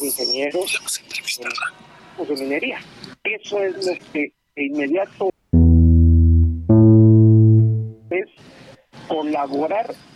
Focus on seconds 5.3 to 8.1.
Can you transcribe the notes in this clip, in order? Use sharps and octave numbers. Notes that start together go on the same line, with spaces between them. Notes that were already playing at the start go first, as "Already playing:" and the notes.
E2
A2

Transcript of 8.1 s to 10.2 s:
es colaborar